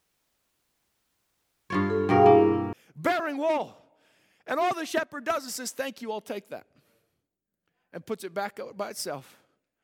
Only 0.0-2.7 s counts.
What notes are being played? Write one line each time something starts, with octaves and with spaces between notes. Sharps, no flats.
G2 F4 C#5
A4
G2 B2 G#4 A#4 F5 G5
A#3 E4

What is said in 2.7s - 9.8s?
bearing wool. And all the shepherd does is says, Thank you, I'll take that. And puts it back out by itself.